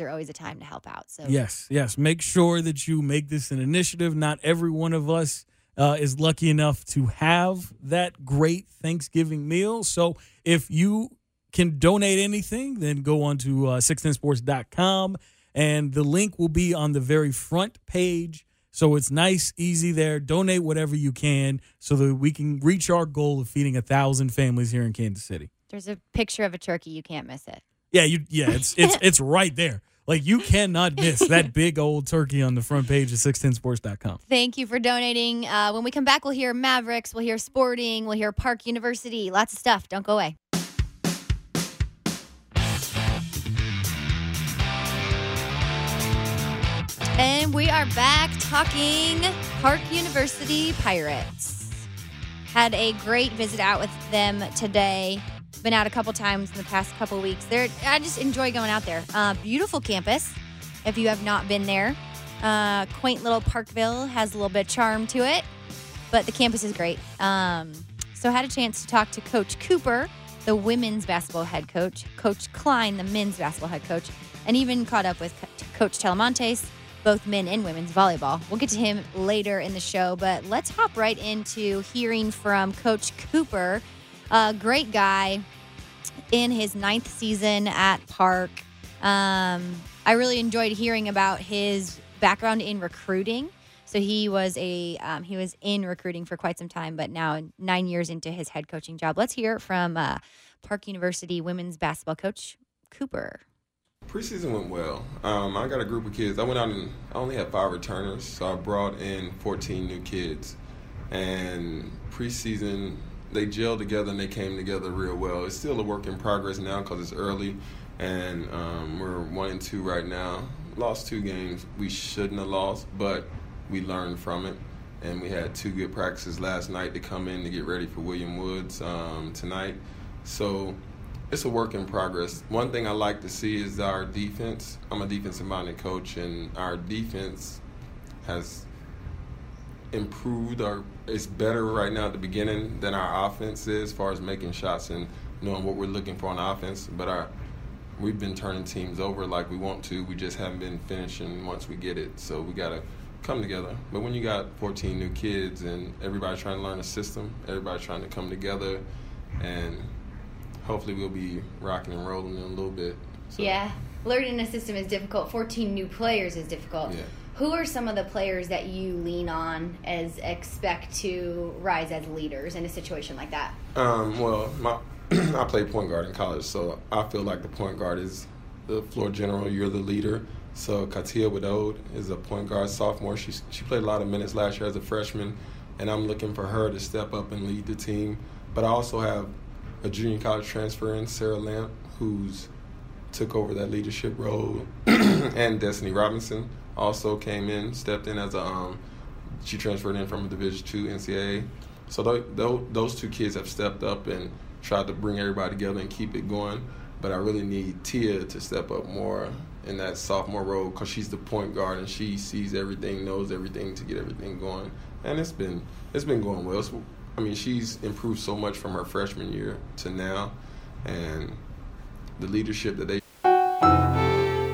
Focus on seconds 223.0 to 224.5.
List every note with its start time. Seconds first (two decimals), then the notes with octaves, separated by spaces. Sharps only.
223.24 F#4 G5
223.61 F2 C3 E3 D#4 F#5 E6
223.95 G4 A4